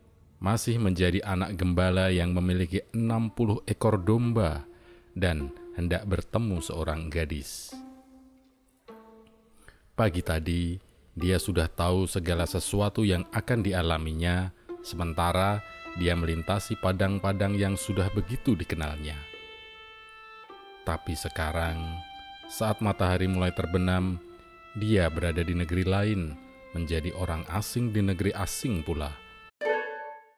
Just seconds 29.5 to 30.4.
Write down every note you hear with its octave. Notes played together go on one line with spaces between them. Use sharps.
A4 B4 C#5 D5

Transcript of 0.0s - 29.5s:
masih menjadi anak gembala yang memiliki 60 ekor domba dan hendak bertemu seorang gadis. Pagi tadi, dia sudah tahu segala sesuatu yang akan dialaminya, sementara dia melintasi padang-padang yang sudah begitu dikenalnya. Tapi sekarang, saat matahari mulai terbenam, dia berada di negeri lain, menjadi orang asing di negeri asing pula,